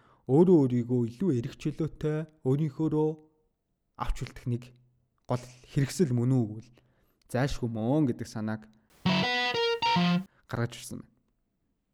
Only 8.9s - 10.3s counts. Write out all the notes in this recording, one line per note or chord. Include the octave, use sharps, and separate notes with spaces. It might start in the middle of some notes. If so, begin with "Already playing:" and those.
F#3 E4
B4 F#5
A#4
B4 A#5
F3